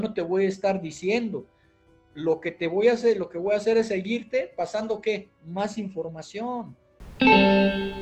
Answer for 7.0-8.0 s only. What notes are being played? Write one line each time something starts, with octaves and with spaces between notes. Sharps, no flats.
C4
A4
G3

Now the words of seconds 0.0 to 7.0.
no te voy a estar diciendo, lo que te voy a hacer, lo que voy a hacer es seguirte pasando qué, más información,